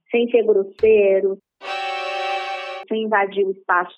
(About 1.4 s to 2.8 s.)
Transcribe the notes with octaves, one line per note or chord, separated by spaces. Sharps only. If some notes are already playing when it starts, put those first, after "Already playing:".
F#4 G4 C#5 D5 G5 E6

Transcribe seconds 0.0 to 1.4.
sem ser grosseiro,